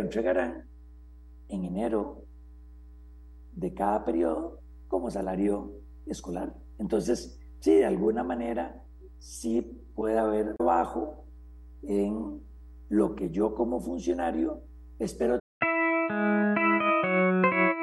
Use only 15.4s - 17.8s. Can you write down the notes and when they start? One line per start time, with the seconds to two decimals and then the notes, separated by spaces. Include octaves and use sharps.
15.62 E4 E5
16.10 G#3
16.56 E4 E5
16.80 D#5
17.03 F#3 C#5
17.44 C5
17.52 E4 C#5